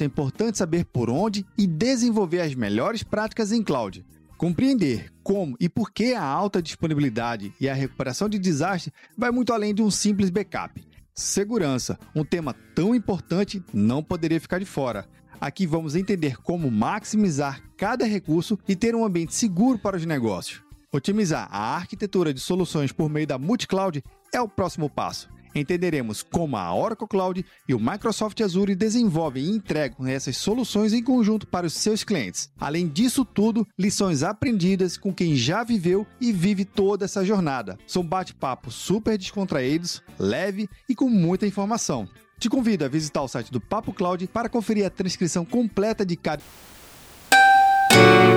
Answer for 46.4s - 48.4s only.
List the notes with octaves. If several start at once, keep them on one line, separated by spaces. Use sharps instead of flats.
G5
A#2 D3 F#3 F#4 F#5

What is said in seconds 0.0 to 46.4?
é importante saber por onde e desenvolver as melhores práticas em cloud. Compreender como e por que a alta disponibilidade e a recuperação de desastre vai muito além de um simples backup. Segurança, um tema tão importante, não poderia ficar de fora. Aqui vamos entender como maximizar cada recurso e ter um ambiente seguro para os negócios. Otimizar a arquitetura de soluções por meio da multi-cloud é o próximo passo entenderemos como a Oracle Cloud e o Microsoft Azure desenvolvem e entregam essas soluções em conjunto para os seus clientes. Além disso tudo, lições aprendidas com quem já viveu e vive toda essa jornada. São bate-papos super descontraídos, leve e com muita informação. Te convido a visitar o site do Papo Cloud para conferir a transcrição completa de cada